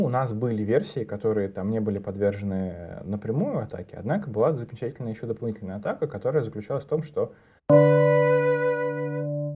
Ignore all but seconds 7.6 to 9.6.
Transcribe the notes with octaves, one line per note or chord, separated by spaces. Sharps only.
D3 B4